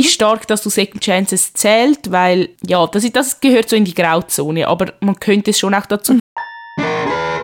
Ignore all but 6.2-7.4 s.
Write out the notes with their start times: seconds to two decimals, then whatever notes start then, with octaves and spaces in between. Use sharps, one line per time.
6.37 A#5 A6
6.79 D4 A#4
7.06 G#4 B4 A#5